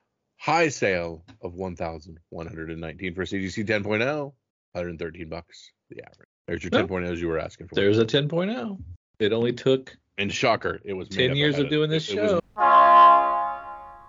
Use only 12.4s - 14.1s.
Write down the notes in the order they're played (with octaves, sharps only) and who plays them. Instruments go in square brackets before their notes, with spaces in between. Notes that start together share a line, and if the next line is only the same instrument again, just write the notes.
[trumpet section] G#3 C#4 F4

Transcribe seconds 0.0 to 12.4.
High sale of 1,119 for CGC 10.0, 113 bucks the average. There's your Well, 10.0s you were asking for. There's a 10.0. It only took And shocker, it was 10 made years of doing this it, show.